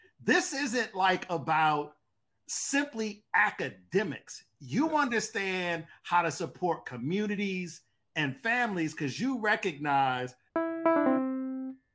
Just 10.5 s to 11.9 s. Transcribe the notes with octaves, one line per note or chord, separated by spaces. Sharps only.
E4
E4
D4
C4